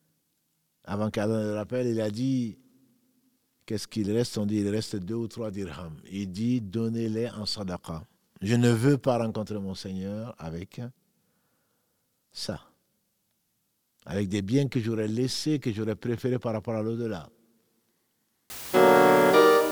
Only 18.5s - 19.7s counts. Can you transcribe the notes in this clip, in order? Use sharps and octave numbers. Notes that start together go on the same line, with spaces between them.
B2 D3 F#3 A#3
G3 D#4 A#4 D5